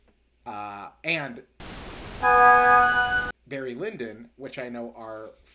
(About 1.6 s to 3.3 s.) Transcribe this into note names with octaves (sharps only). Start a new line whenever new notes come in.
B3 G#5
F#6